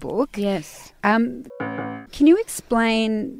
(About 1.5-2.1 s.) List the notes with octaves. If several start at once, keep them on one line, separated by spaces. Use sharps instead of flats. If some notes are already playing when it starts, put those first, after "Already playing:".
Already playing: B4 C#5
A1
A1